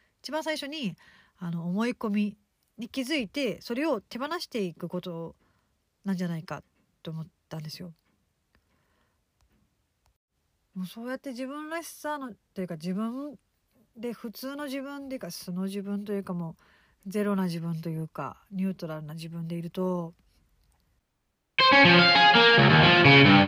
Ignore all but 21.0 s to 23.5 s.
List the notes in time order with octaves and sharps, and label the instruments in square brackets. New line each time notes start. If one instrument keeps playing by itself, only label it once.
[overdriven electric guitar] C5
C#4
F3
F5
G#4
A#3
C#2
D#2
F3
C#3
G2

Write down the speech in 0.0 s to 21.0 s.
一番最初に、あの、思い込みに気づいて、それを手放していくことなんじゃないかと思ったんですよ。もうそうやって自分らしさのというか自分で普通の自分っていうか素の自分というかもうゼロな自分というかニュートラルな自分でいると